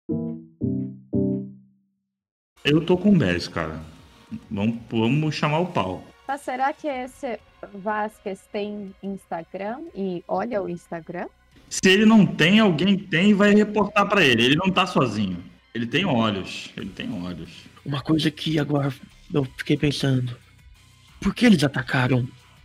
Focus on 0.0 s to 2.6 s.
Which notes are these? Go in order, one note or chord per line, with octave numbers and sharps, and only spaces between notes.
E3 A#3 E4
C3 G3 D4
C3 G3 D4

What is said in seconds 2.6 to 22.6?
Eu tô com o Bess, cara. Vamos, vamos chamar o pau. Mas será que esse Vasquez tem Instagram e olha o Instagram? Se ele não tem, alguém tem e vai reportar pra ele. Ele não tá sozinho. Ele tem olhos. Ele tem olhos. Uma coisa que agora eu fiquei pensando. Por que eles atacaram